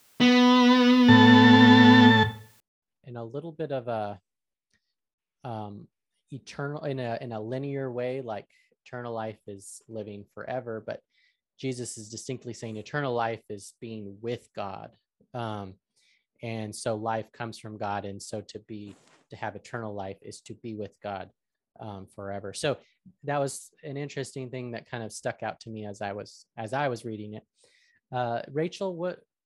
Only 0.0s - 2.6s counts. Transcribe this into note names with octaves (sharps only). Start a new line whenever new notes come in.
B3
A2 A5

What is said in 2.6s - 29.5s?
in a little bit of a um, eternal in a in a linear way, like eternal life is living forever, but Jesus is distinctly saying eternal life is being with God. Um, and so life comes from God. And so to be, to have eternal life is to be with God um, forever. So that was an interesting thing that kind of stuck out to me as I was, as I was reading it. Uh, Rachel, what,